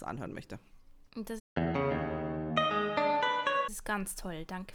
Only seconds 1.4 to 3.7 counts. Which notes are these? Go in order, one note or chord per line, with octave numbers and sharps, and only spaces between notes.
E2
C#3
D#2
D#5
G#3
D4
B4
C#5